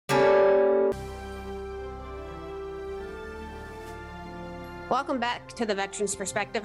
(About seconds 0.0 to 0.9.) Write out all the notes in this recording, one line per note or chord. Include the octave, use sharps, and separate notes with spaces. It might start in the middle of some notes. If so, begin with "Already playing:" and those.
G3 A#3 C#4 A4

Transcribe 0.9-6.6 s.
Welcome back to the Veterans Perspective.